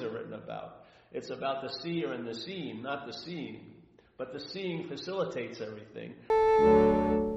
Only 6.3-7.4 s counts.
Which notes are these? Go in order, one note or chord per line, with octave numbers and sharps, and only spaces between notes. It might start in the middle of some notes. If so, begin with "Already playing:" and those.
Already playing: A4
D2 D3 F#3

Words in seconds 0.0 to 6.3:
are written about. It's about the seer and the seen, not the seeing. But the seeing facilitates everything,